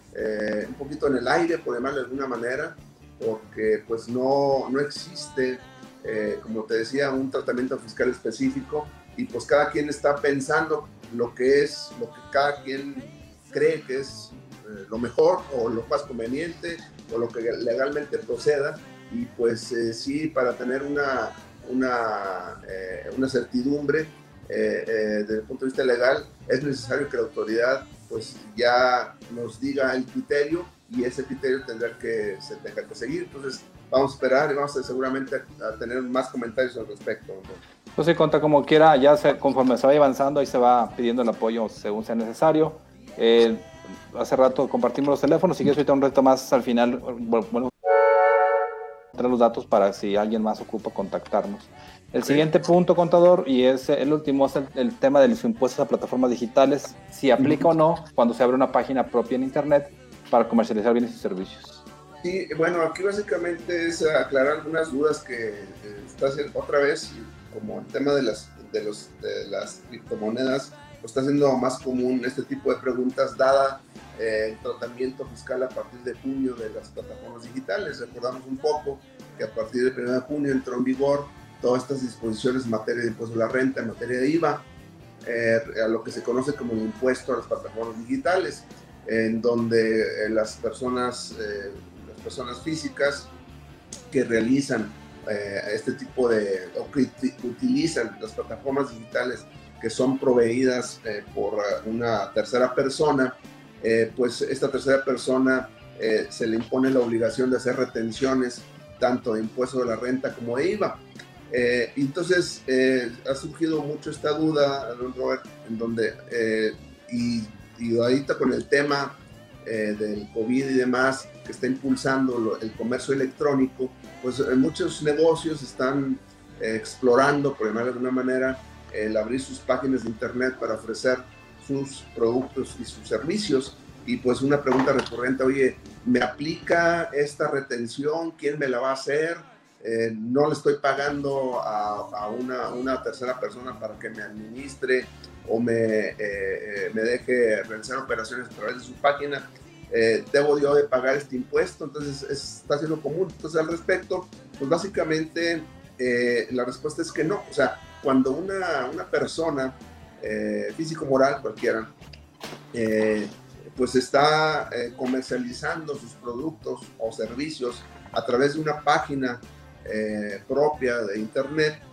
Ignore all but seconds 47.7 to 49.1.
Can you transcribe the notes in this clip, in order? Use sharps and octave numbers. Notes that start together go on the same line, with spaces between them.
A4 A#4 C#5 F#5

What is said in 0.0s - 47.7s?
eh, un poquito en el aire, por llamarlo de alguna manera, porque pues no, no existe, como te decía, un tratamiento fiscal específico y pues cada quien está pensando lo que es, lo que cada quien cree que es lo mejor o lo más conveniente o lo que legalmente proceda y pues sí, para tener una una, eh, una certidumbre eh, eh, desde el punto de vista legal, es necesario que la autoridad pues ya nos diga el criterio y ese criterio tendrá que se tenga que seguir. Entonces vamos a esperar y vamos a, seguramente a, tener más comentarios al respecto. Pues sí, contra como quiera, ya se, conforme se va avanzando, ahí se va pidiendo el apoyo según sea necesario. hace rato compartimos los teléfonos, si quieres ahorita un reto más al final, bueno, a